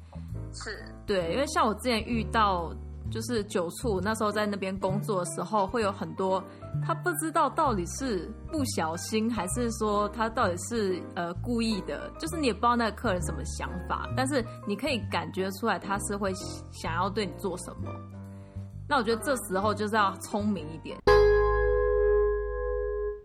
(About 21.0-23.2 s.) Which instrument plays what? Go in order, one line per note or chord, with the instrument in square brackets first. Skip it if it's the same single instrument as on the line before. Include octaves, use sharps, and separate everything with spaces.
[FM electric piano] G#1 G#4 B4 C6 G#6